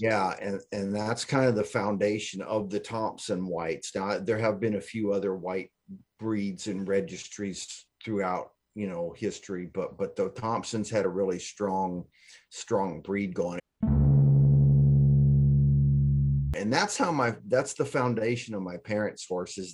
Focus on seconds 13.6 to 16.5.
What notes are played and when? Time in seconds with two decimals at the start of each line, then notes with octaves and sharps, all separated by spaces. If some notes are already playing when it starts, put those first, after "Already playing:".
13.83 C#2 A3